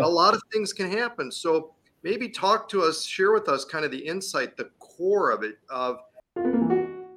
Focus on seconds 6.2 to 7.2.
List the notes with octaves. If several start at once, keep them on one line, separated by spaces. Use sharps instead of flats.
F4
B3
A#3
E3
F#4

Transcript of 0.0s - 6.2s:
And a lot of things can happen. So maybe talk to us, share with us kind of the insight, the core of it of,